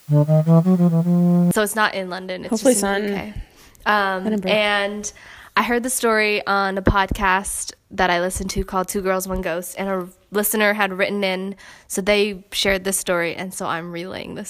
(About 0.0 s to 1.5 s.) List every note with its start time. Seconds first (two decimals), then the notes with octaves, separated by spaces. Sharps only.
0.09 D3
0.27 D#3
0.46 E3
0.64 F#3
0.77 F3
0.90 E3
1.04 F3